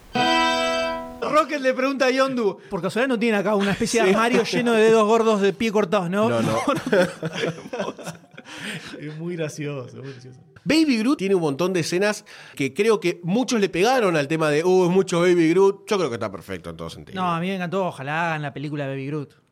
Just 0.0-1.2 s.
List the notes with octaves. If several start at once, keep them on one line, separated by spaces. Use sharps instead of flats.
B3 E4 B4 G6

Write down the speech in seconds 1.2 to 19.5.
no, Rocket le pregunta a Yondu. Por casualidad no tiene acá una especie de armario lleno de dedos gordos de pie cortados, ¿no? No, no. Es muy gracioso, muy gracioso. Baby Groot tiene un montón de escenas que creo que muchos le pegaron al tema de, uh, es mucho Baby Groot. Yo creo que está perfecto en todo sentido. No, a mí me encantó. Ojalá hagan la película de Baby Groot.